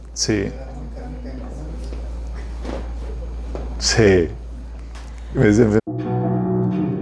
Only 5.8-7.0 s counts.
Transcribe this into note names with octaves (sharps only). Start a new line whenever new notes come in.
B1
B2 F#3
B1
B2 F#3
G1
C3 D#3